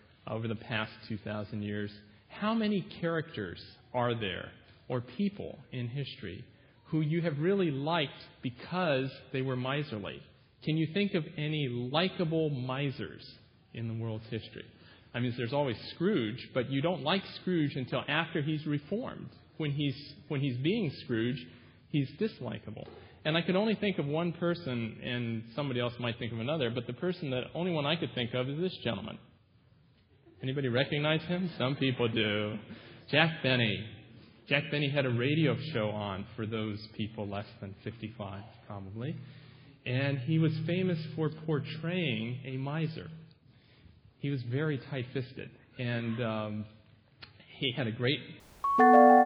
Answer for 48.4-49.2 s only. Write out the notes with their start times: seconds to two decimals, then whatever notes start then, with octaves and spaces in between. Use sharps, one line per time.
48.64 C#6
48.78 B3 A4 F#5 A6
48.93 D5 F5 F#5
49.10 G5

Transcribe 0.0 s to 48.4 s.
over the past 2,000 years, how many characters are there or people in history who you have really liked because they were miserly? Can you think of any likable misers in the world's history? I mean, there's always Scrooge, but you don't like Scrooge until after he's reformed. When he's, when he's being Scrooge, he's dislikable. And I could only think of one person, and somebody else might think of another, but the person that only one I could think of is this gentleman. Anybody recognize him? Some people do. Jack Benny. Jack Benny had a radio show on for those people less than 55, probably. And he was famous for portraying a miser. He was very tight fisted. And um, he had a great